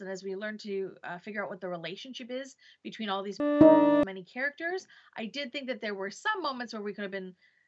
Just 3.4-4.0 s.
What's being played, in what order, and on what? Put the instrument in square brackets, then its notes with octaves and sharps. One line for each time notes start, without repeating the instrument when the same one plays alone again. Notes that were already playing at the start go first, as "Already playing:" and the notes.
Already playing: [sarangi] D4
[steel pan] D#4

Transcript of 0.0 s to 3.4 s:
and as we learn to uh, figure out what the relationship is between all these